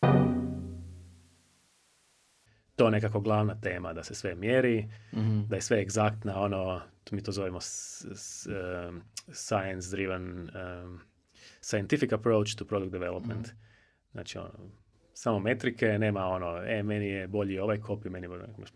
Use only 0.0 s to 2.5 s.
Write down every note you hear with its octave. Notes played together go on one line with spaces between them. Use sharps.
F2 C#3 F#3 B3 G4 D#5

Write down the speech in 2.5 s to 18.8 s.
to nekako glavna tema, da se sve mjeri, Mhm. da je sve egzaktna, ono, mi to zovemo s- s- um, science-driven um, scientific approach to product development. Znači, ono, samo metrike, nema ono, e, meni je bolji ovaj copy, meni je bolji,